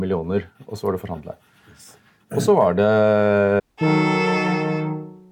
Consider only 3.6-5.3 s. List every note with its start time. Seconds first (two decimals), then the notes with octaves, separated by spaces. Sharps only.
3.81 D#3 F#3 A4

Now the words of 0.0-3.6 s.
millioner. Og så var det forhandla. Og så var det